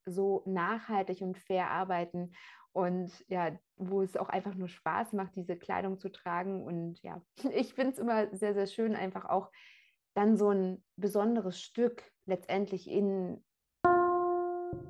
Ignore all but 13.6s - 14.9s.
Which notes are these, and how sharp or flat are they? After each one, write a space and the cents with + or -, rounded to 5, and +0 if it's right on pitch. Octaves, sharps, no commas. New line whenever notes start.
F4 +15